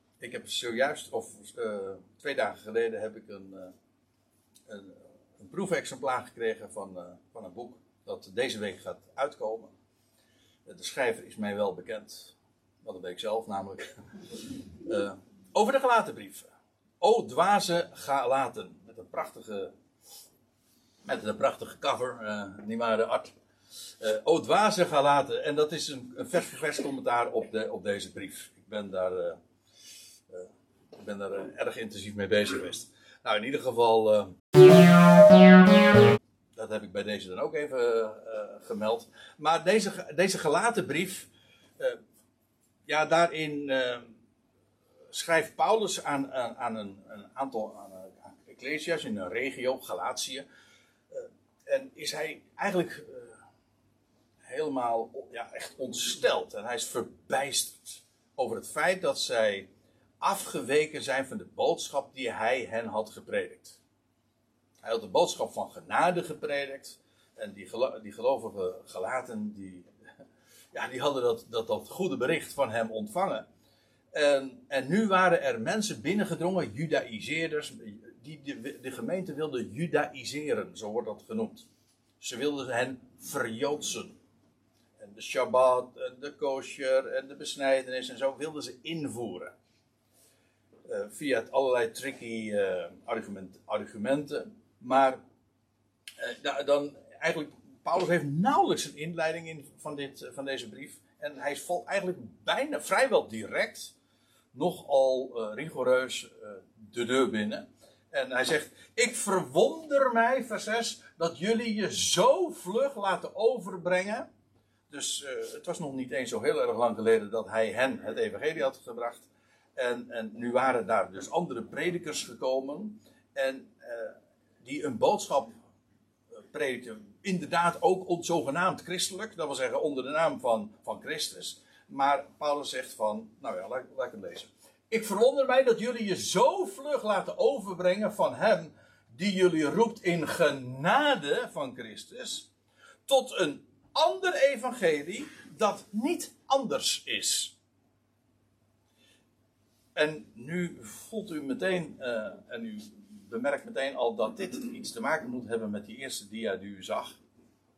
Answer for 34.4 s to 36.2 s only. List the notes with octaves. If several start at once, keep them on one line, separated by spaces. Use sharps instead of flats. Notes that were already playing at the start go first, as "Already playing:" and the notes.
D3 F#4
F3 D#5
F#3
G#3 C#5
A#2 G#4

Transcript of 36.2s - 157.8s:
dat heb ik bij deze dan ook even gemeld. Maar deze, deze gelaten brief, ja, daarin schrijft Paulus aan, aan, een, een, aantal aan, aan ecclesia's in een regio, Galatië. En is hij eigenlijk helemaal ja, echt ontsteld. En hij is verbijsterd over het feit dat zij afgeweken zijn van de boodschap die hij hen had gepredikt. Hij had de boodschap van genade gepredikt. En die, gelo die gelovige gelaten, die, ja, die hadden dat, dat, dat goede bericht van hem ontvangen. En, en nu waren er mensen binnengedrongen, judaïseerders, die de, de gemeente wilden judaïseren, zo wordt dat genoemd. Ze wilden hen verjoodsen. En de Shabbat, de kosher, en de besnijdenis en zo wilden ze invoeren. Uh, via allerlei tricky uh, argument, argumenten. Maar uh, dan eigenlijk, Paulus heeft nauwelijks een inleiding in van, dit, van deze brief. En hij valt eigenlijk bijna vrijwel direct nogal uh, rigoureus de deur binnen. En hij zegt: Ik verwonder mij, vers 6, dat jullie je zo vlug laten overbrengen Dus het was nog niet eens zo heel erg lang geleden dat hij hen het evangelie had gebracht. En, en nu waren daar dus andere predikers gekomen. En uh, die een boodschap predikten. Inderdaad ook zogenaamd christelijk. Dat wil zeggen onder de naam van, van Christus. Maar Paulus zegt van, nou ja, laat, laat ik het lezen. Ik verwonder mij dat jullie je zo vlug laten overbrengen van hem die jullie roept in genade van Christus. Tot een ander evangelie dat niet anders is. En nu voelt u meteen, uh, en u bemerkt meteen al dat dit iets te maken moet hebben met die eerste dia die u zag.